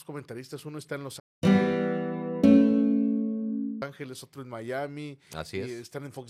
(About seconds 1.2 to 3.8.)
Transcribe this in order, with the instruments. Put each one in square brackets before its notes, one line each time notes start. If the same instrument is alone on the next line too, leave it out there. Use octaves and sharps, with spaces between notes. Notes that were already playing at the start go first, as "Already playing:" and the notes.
[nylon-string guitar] E3 G3 B3
[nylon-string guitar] A3 [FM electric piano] C#4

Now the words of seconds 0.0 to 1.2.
comentaristas, uno está en Los